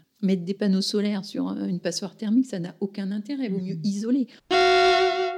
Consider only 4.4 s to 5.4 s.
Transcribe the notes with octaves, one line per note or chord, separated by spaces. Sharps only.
F#4 F5